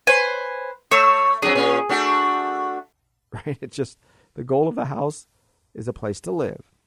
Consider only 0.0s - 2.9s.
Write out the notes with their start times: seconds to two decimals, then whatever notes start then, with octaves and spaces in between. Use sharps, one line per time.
0.07 B4 C5 G#5
0.91 A3 C#5 E6
1.42 F2 F#3 D4 G#4
1.55 A#2 C#4
1.89 A3 D4 F#4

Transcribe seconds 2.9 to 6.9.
right? It's just the goal of the house is a place to live.